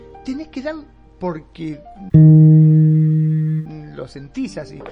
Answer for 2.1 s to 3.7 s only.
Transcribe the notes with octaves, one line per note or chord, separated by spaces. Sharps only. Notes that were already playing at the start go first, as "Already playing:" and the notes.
D#3